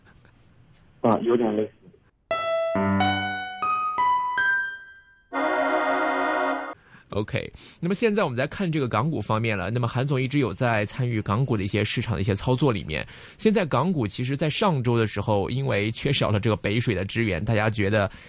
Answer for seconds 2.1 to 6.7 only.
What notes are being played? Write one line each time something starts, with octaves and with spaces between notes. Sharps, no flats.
E5
G2
F#5
D#6
B5
G6
C#4 D#4 F#4 B4 D#5 F5